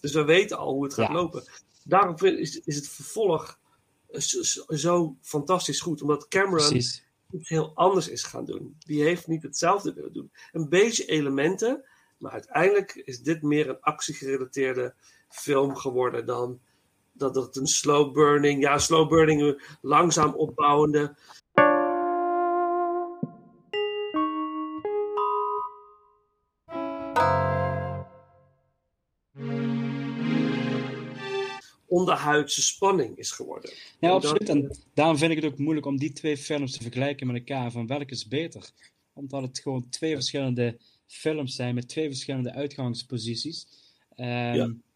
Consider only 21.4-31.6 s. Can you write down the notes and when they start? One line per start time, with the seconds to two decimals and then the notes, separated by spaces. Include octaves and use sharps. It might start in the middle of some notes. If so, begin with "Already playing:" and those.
21.58 D4 F4 C#5 D5
23.73 G#4 B6 F7
24.14 D#4 C#6
24.85 G#4
25.17 B5 C6 D#6
26.70 C#4 E4
27.16 F#2 C#3 B3 E4 C5 F5 A#5
29.33 C#3 A#3
30.15 C3 D#3 A#3 C4 G#4
31.11 G4 A5